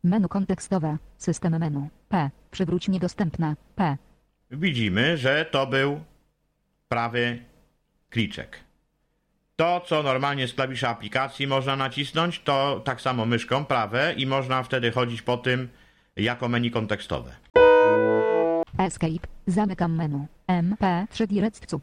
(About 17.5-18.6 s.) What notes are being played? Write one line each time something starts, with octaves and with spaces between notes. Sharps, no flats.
D#4 B4
A2
A3
E3